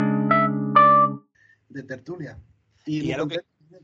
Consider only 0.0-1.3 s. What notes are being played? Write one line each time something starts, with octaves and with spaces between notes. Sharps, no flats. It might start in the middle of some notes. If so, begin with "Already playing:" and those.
Already playing: C#3 G#3 D4
E5
D5